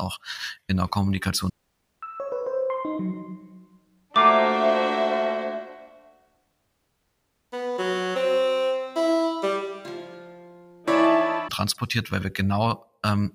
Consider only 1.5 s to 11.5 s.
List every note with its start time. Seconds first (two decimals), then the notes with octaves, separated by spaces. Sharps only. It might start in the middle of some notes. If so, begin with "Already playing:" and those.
2.02 E6
2.20 C#5
2.32 B4
2.46 C5
2.70 C6
2.85 D#4
2.99 F#3
4.16 A3 A#3 D4 F4 F#4 C5 E5 D6
7.53 B3
7.78 F#3
8.16 C4
8.96 E4
9.43 G3
9.85 F3 F4
10.88 E3 D#4 E4 C#5 D5 A5 B5